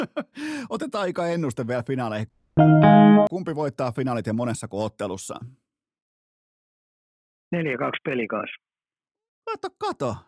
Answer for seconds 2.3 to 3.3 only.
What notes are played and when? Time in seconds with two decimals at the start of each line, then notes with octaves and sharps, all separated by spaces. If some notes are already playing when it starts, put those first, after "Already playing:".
2.57 D#3 D#4 F5
2.83 G#3